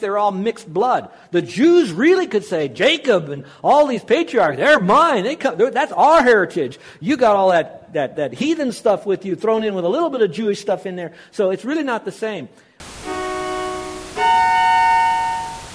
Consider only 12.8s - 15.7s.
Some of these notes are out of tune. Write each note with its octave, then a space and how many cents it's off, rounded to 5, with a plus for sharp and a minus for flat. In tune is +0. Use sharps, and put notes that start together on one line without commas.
D#4 +0 F#4 +0
F#5 +0 A#5 -35